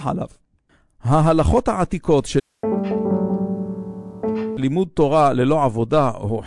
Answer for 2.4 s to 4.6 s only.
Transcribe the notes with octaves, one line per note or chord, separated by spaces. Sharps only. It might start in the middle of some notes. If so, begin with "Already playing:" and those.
A3
G3
A3
G3
F#3
G3
A3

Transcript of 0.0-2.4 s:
עליו. ההלכות העתיקות של